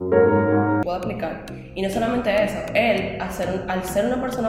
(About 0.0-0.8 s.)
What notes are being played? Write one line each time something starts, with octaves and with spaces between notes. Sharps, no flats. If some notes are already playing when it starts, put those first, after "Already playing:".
Already playing: F#2
G#2 A#4 C#5
G#2
G#2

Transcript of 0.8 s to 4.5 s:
puedas aplicar. Y no solamente eso, él, al ser, al ser una persona